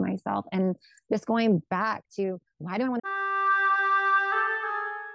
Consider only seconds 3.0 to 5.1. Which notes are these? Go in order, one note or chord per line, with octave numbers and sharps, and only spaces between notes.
G4
A4
A4
G#4